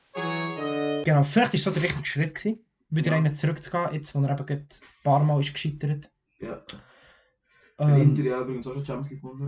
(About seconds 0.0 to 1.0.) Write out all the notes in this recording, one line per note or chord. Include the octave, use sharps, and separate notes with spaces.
E3 F#3 G#4 C#5
D3 D#5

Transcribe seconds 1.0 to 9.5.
genau, vielleicht war so der richtige Schritt, gewesen, wieder Ja. einen zurückzugehen, jetzt wo er eben ein paar Mal ist gescheitert. Ja. Ähm, Inter ja übrigens auch schon Champions League gewonnen.